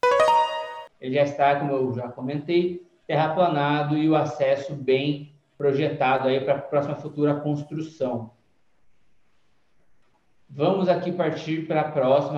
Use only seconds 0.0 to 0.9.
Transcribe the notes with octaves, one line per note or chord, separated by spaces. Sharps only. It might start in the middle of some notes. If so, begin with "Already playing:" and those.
B4
C#5
D#5
A#5